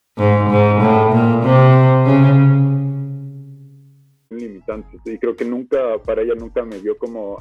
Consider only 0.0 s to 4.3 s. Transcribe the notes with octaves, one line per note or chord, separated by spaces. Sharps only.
G#2
G#2
A2
A#2
C3
C#3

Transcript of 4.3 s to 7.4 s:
un limitante. Y creo que nunca, para ella nunca me vio como,